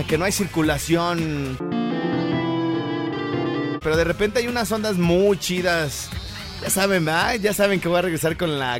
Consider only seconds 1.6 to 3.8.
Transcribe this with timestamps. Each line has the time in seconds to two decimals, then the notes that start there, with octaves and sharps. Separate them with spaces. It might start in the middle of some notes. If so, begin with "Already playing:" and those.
Already playing: D3 F3
1.72 A#3
1.91 E3 C4
2.02 F3
2.12 C3 E3 D4
2.32 C3 E3 E4
2.72 A#2 D3
3.13 A#2 D3 G4
3.33 C3 E3 F4
3.46 F4
3.54 A#2 D3 G4